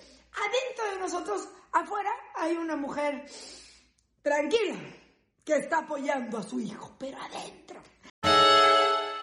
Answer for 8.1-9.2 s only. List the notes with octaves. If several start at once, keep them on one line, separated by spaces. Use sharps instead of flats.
D#4 G#4 A4 C#5 E5 F#5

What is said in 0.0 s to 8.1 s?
adentro de nosotros, afuera, hay una mujer tranquila que está apoyando a su hijo. Pero adentro,